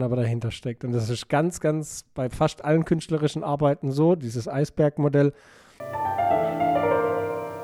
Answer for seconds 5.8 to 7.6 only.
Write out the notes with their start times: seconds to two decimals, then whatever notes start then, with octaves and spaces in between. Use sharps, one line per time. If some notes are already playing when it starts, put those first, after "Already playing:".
Already playing: C3 C4 D5 E5
5.93 A5
6.05 G5
6.18 F5
6.30 E3 A3 D4 E5
6.60 F5
6.75 D5
6.83 A#4
6.91 C5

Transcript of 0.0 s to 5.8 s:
aber dahinter steckt. Und das ist ganz, ganz bei fast allen künstlerischen Arbeiten so, dieses Eisbergmodell.